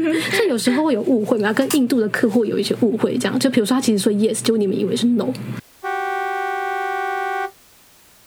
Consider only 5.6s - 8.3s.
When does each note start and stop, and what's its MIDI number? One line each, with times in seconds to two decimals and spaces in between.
5.84 7.45 66
5.84 7.45 67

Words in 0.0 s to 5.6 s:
所以有时候会有误会嘛，跟印度的客户有一些误会，这样就比如说他其实说 Yes，就你们以为是 No。